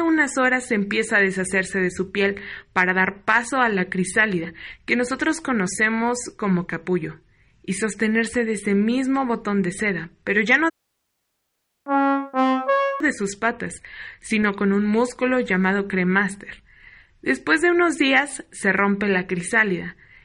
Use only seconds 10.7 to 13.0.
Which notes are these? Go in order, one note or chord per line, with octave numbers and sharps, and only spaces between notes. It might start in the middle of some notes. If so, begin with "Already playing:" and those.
C#4
C4
C#5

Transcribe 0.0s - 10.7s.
unas horas empieza a deshacerse de su piel para dar paso a la crisálida, que nosotros conocemos como capullo, y sostenerse de ese mismo botón de seda, pero ya no